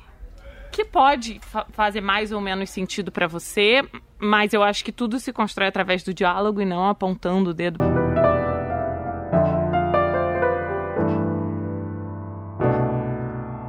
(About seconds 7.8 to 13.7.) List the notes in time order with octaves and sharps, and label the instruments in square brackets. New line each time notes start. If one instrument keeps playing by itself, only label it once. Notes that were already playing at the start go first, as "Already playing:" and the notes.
Already playing: [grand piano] F1 E2 B2 G3 B3 [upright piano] D5
[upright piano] B4
E5
D5
D5
F5
E5
F5
[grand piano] F2 D3 F3 [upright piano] E5
[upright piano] E5
F5
D5
C5
C5
B4
G4
[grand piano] G2 E3 A3 [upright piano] B4
[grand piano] C2 B2 A3 D4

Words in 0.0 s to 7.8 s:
que pode fa fazer mais ou menos sentido para você, mas eu acho que tudo se constrói através do diálogo e não apontando o dedo